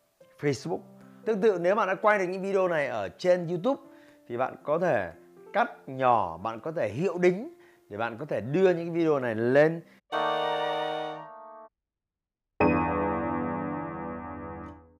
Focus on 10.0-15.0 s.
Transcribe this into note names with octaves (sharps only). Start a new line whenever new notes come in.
D#3 A3 A#3 D#4 D5 F#5 A#5
G1 E2 D4 D#7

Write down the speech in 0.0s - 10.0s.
Facebook. Tương tự nếu bạn đã quay được những video này ở trên YouTube thì bạn có thể cắt nhỏ bạn có thể hiệu đính để bạn có thể đưa những video này lên